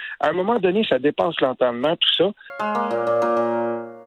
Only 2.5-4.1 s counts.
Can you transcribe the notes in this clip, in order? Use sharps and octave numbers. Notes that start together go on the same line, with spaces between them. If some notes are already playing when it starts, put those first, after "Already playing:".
Already playing: C#5 F5
G#3
A#3
A#2
A#2
A#2 A#4
A#2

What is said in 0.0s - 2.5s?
À un moment donné, ça dépasse l'entendement, tout ça.